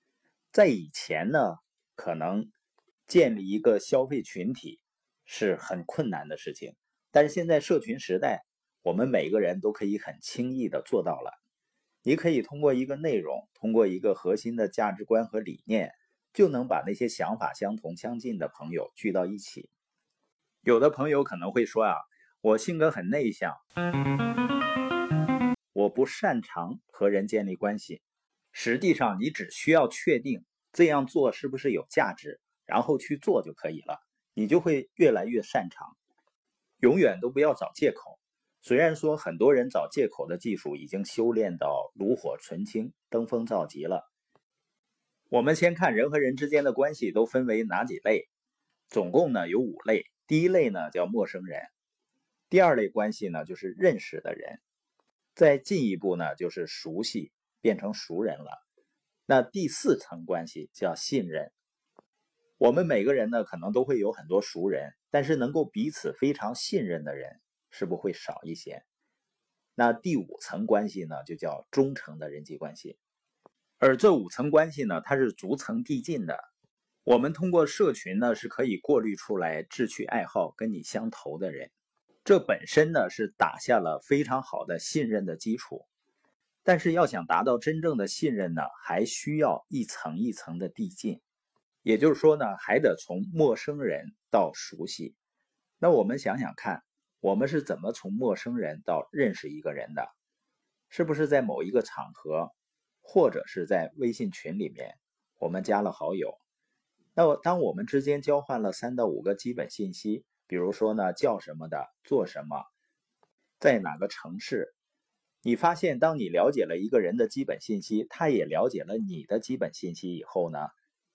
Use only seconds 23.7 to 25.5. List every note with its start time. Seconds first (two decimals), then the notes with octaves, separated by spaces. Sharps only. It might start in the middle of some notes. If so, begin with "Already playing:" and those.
23.77 F3
23.93 C#3
24.05 C#3
24.19 A#3
24.38 B3
24.49 C#4
24.61 D#5
24.76 C4
24.91 F4
25.11 D#3
25.28 C4
25.41 B3